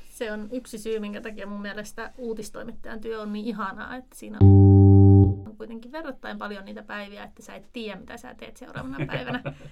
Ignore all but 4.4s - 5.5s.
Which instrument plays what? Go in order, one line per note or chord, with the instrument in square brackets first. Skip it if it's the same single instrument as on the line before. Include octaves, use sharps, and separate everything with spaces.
[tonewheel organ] G2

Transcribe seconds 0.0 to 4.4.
Se on yksi syy, minkä takia mun mielestä uutistoimittajan työ on niin ihanaa, että siinä